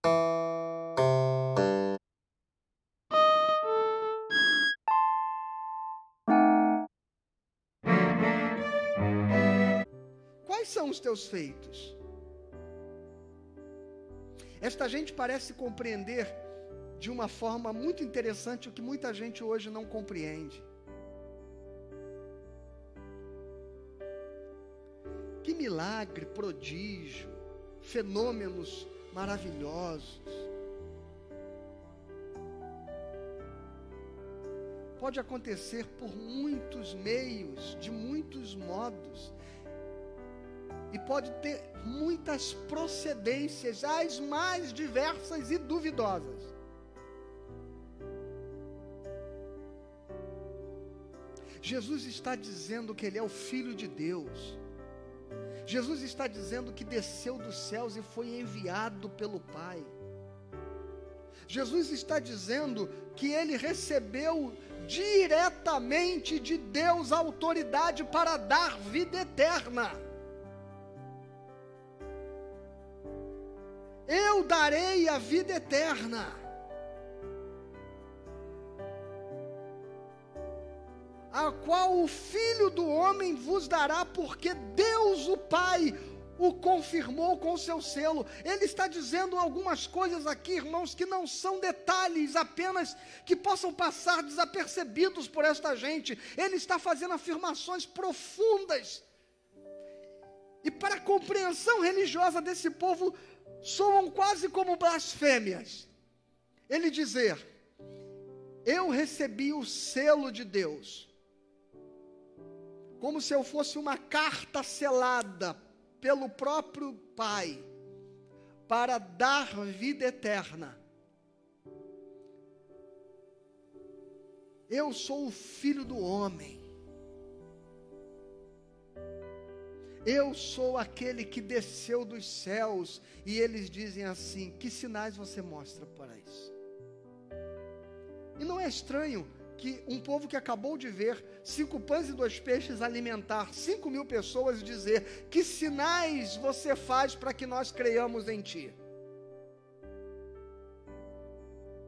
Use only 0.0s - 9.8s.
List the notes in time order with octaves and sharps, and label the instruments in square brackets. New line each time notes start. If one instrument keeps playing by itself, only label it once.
[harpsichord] E3
C3
G2
[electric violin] D#5
A4
G#6
[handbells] A5 C6
A3 C4 D#4 F#5 G#5
[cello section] D3 F3 F#3 A3 A#3
A3 A#3 D4
D5
G#2
G3 B3 E5